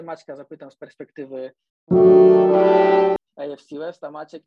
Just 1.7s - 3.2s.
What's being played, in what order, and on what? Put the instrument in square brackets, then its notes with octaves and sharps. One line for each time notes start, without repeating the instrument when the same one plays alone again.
[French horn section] D#3 A3 D4 G4 [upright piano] F#3
[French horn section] A2 G3 D4 G4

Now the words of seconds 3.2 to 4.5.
AFC West, a Maciek,